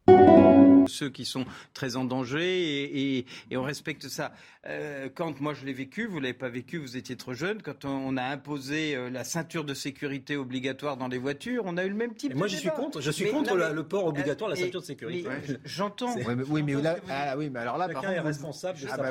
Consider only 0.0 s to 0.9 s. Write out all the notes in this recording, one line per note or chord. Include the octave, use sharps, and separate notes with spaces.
F#4
D4
E4
C#4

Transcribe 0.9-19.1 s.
ceux qui sont très en danger et, on respecte ça. Euh, quand moi je l'ai vécu, vous l'avez pas vécu, vous étiez trop jeune. Quand on, a imposé la ceinture de sécurité obligatoire dans les voitures, on a eu le même type. moi, je suis contre. Je suis contre le port obligatoire, la ceinture de sécurité. J'entends. Oui, mais là, ah, oui, mais alors là, par contre, est responsable de ah, bah,